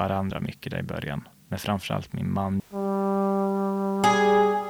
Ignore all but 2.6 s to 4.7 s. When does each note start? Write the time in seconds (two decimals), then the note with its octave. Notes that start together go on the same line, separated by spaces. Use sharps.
2.73 G3
4.04 G#4